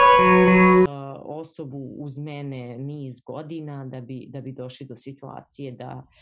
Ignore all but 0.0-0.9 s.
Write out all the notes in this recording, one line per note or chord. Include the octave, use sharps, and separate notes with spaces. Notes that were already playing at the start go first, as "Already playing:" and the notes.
Already playing: B4 C#5
F#3
F#3